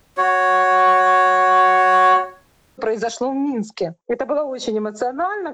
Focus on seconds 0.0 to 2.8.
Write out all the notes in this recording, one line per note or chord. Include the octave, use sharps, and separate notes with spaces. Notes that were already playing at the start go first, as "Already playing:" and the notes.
F#4 C#5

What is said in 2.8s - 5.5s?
произошло в Минске. Это было очень эмоционально,